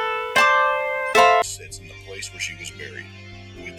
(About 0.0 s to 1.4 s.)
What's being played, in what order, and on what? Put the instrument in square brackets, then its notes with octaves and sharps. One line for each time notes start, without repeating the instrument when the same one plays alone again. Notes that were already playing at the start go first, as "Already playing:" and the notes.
Already playing: [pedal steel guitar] A4 [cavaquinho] B4
[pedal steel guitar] C5 [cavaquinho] D5 A5 D6
[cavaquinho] A4 C5 F5 B5 [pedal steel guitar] E5